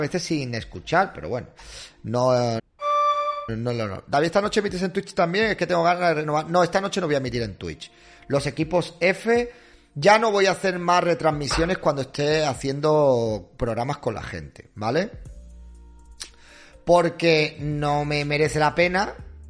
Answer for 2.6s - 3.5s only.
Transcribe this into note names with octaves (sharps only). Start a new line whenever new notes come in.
D5 D6